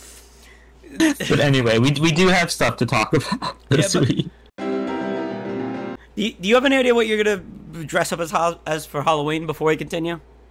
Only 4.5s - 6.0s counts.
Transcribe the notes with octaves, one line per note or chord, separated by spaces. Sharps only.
G3 C4 E4 G4
G3
B3 E4 G4 A#4
G3
B3 E4 G4 A#4
A#2
G3 C4
A#2
G3 C4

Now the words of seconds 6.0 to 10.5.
Do you, do you have any idea what you're gonna dress up as hol- as for Halloween before we continue?